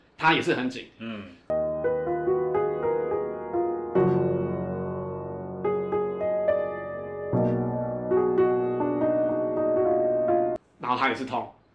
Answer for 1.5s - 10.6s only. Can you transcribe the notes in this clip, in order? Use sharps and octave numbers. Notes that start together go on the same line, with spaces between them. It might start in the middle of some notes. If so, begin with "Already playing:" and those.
Already playing: D#2 D#5
B4
F4
F#4
G#4
A#4
G#4
F4
F#1 F#2 F3 F#4
G#4
G#4
D#5
D5
B1 B2 A#3
F#4
G#4
F#4
D4
D#4
D#4
D#4
F#4
F4
F4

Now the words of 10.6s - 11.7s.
然后它也是痛。